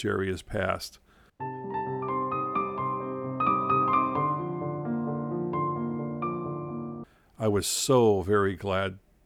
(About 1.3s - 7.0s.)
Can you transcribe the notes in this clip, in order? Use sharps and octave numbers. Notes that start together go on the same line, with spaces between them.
C3 A5
G3
A#5
A5
C3
D6
C4 C6
C3 D#6
G3 D6
C3 C6
C4
C3
D#6
G3 D6
C3 D#6
C6
C4 D6
D3 C6
F3
D3
A#3
D3
F3
D3 C6
A#3
D3
F3 D6
D3
A#3